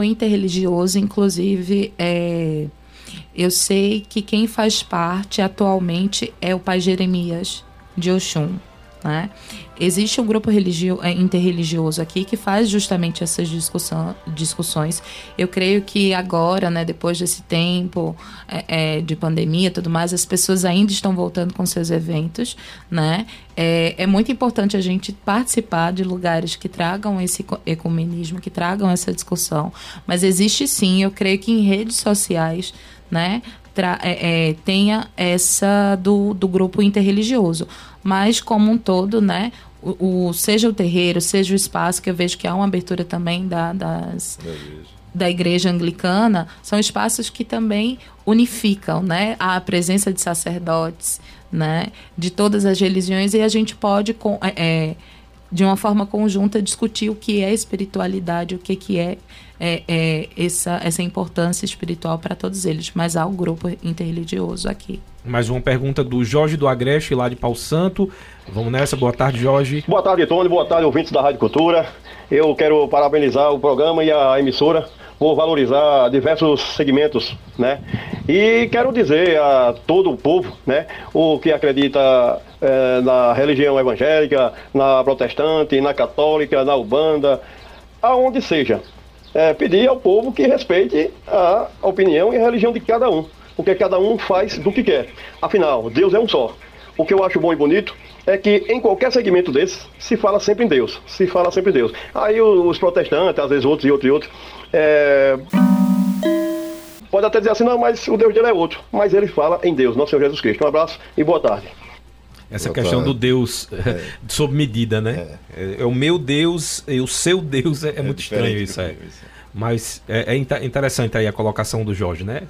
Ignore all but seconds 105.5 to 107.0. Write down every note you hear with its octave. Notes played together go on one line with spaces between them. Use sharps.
F#3 G3 B3
E4 D#5